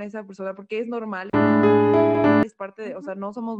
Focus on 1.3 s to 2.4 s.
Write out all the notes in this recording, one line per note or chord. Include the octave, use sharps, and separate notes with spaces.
A2 G#3 D4
G#4
E4
E4
A2 D4